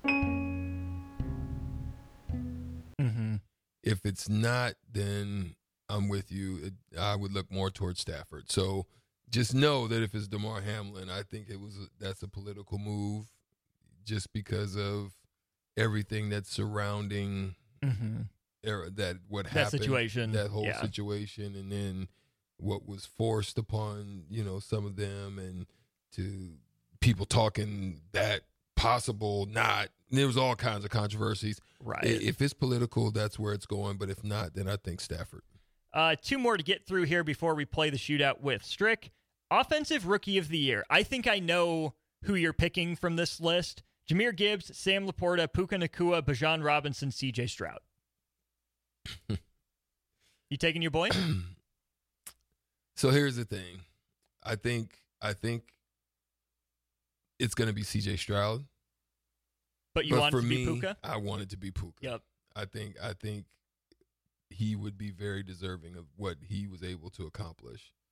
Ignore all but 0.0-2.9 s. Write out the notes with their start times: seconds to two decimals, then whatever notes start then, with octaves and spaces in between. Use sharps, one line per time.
0.04 C#4 D#7
0.22 F2 A#3
1.20 D#1 C#2 C3
2.29 E2 C3 B3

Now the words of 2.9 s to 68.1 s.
Mm-hmm. If it's not, then I'm with you. It, I would look more towards Stafford. So just know that if it's Damar Hamlin, I think it was a, that's a political move, just because of everything that's surrounding mm-hmm. era, that what that happened, situation, that whole yeah. situation, and then what was forced upon you know some of them, and to people talking that possible not there was all kinds of controversies. Right. If it's political, that's where it's going. But if not, then I think Stafford. Uh, two more to get through here before we play the shootout with Strick. Offensive Rookie of the Year. I think I know who you're picking from this list. Jahmyr Gibbs, Sam LaPorta, Puka Nacua, Bijan Robinson, CJ Stroud. you taking your boy? so here's the thing. I think I think it's going to be CJ Stroud. But you want for to me, be Puka? I wanted to be Puka. Yep. I think I think he would be very deserving of what he was able to accomplish